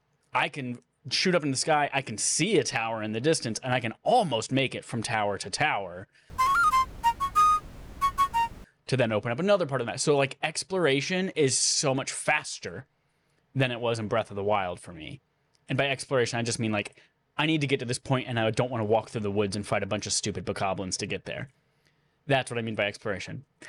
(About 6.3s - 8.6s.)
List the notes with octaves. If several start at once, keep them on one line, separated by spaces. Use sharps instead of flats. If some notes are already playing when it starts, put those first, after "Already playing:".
C6
C#6
F6
D#6
C6
A#5
C#6
D#6
C#6
C#6
A#5